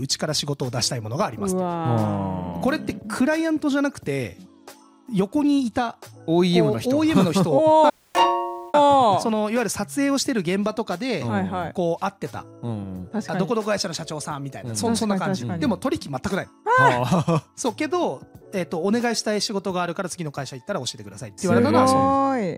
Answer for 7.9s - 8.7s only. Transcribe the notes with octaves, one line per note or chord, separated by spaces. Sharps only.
F4 C#5 A#5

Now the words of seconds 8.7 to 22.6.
そのいわゆる撮影をしてる現場とかでこう会ってた。うん。どこどこ会社の社長さんみたいな、うん。そそんな感じ。でも取引全くない。あ そうけど、えっとお願いしたい仕事があるから次の会社行ったら教えてくださいって言われたのは